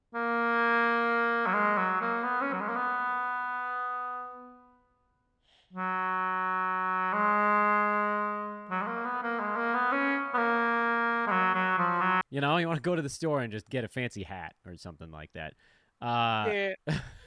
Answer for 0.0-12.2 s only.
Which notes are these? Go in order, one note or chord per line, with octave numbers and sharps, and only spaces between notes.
A#3
F#3
G#3
F#3
A#3
B3
C#4
F#3
G#3
A#3
B3
F#3
G#3
F#3
G#3
A#3
B3
A#3
G#3
A#3
B3
C#4
B3
A#3
G#3
F#3
F#3
F3
F#3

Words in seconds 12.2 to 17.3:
You know, you want to go to the store and just get a fancy hat or something like that. Uh, yeah,